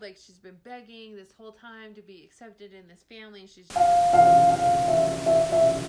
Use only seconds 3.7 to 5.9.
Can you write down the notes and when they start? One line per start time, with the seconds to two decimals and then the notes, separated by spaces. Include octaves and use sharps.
3.76 F5
4.13 F5
4.50 F5
4.88 E5
5.26 E5
5.52 E5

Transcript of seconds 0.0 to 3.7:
Like she's been begging this whole time to be accepted in this family, and she's